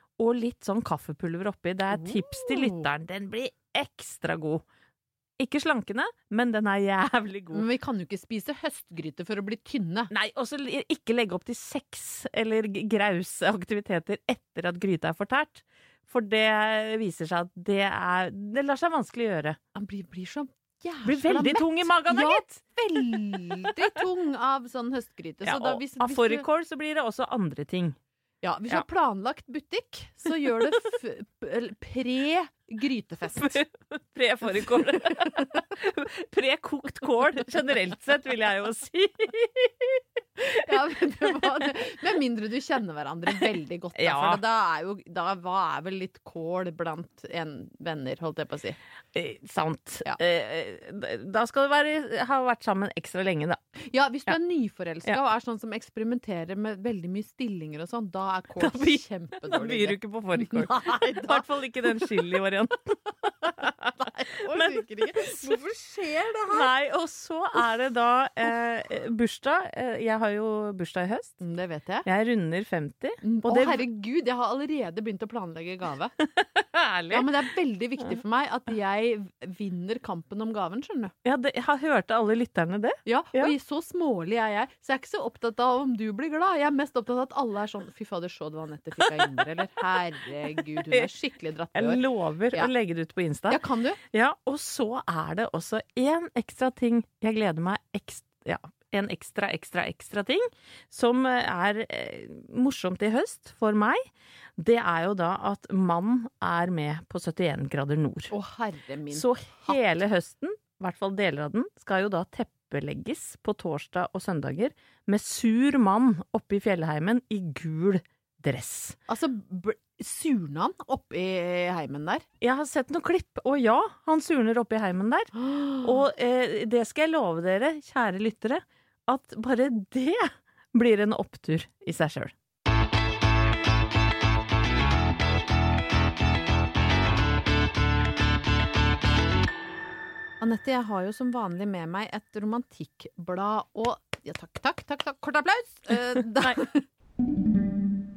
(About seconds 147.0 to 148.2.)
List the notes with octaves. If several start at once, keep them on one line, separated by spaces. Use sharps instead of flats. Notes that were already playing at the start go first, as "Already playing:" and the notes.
B3
D4
G3
A3
G3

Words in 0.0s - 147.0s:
og litt sånn kaffepulver oppi. Det er tips til Oh. lytteren. Den blir ekstra god. Ikke slankende, men den er jævlig god. Men vi kan jo ikke spise høstgryte for å bli tynne. Nei, og så ikke legge opp til sex eller grause aktiviteter etter at gryta er fortært. For det viser seg at det er Det lar seg vanskelig gjøre. Han blir, blir så jævla Blir veldig mett. tung i magen, da, Ja, gitt! veldig tung av sånn høstgryte. Ja, så og hvis, av hvis du, fårikål så blir det også andre ting. Ja, hvis du har planlagt butikk, så gjør det pre-grytefest. Pre-fårikål. Pre-kokt kål, generelt sett, vil jeg jo si. Ja, men var. Med mindre du kjenner hverandre veldig godt. Da, Ja. Da er jo da, Hva er vel litt kål blant en venner, holdt jeg på å si. Eh, sant. Ja. Eh, da skal du være, ha vært sammen ekstra lenge, da. Ja, hvis du Ja. er nyforelska og er sånn som eksperimenterer med veldig mye stillinger og sånn, da er kål Da byr- Da byr du ikke på fårikål. I hvert fall ikke den chili-varianten. ikke. Hvorfor skjer det her? Nei, og så er det da eh, bursdag. Eh, jeg har jo bursdag i høst. Mm, Det vet jeg. Jeg runder 50. Og Å, det herregud, jeg har allerede begynt å planlegge gave. Ærlig. Ja, Men det er veldig viktig for meg at jeg vinner kampen om gaven, skjønner du. Ja, det, har hørte alle lytterne det? Ja, Ja. Og så smålig er jeg, så jeg er ikke så opptatt av om du blir glad. Jeg er mest opptatt av at alle er sånn Fy fader, så du Anette fikk av Indre, eller? Herregud, hun er skikkelig dratt i Jeg lover Ja. å legge det ut på Insta. Ja, kan du? Ja, og så er det også én ekstra ting jeg gleder meg ekstra Ja, en ekstra, ekstra, ekstra ting som eh, er eh, morsomt i høst for meg. Det er jo da at mann er med på 71 grader nord. Å, herre min. Så hele høsten, i hvert fall deler av den, skal jo da teppelegges på torsdag og søndager med sur mann oppe i fjellheimen i gul dress. Altså, surner han oppi heimen der? Jeg har sett noen klipp, og ja, han surner oppi i heimen der. Og eh, det skal jeg love dere, kjære lyttere, at bare det blir en opptur i seg sjøl. Anette, jeg har jo som vanlig med meg et romantikkblad og Ja, takk, takk, takk, takk. Kort applaus! Eh, der,